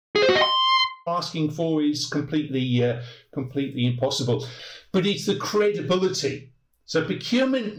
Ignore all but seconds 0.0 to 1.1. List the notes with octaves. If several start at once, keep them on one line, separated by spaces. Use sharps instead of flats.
G#4
C5
F#4
D#5
C6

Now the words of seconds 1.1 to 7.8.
asking for is completely uh, completely impossible. But it's the credibility. So procurement